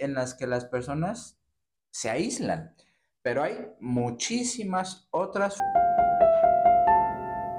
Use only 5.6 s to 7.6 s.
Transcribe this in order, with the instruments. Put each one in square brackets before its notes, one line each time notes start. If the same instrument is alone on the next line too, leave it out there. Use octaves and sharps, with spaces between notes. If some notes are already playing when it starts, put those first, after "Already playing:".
Already playing: [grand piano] G5
F5
F5
E5
F5
F5
A5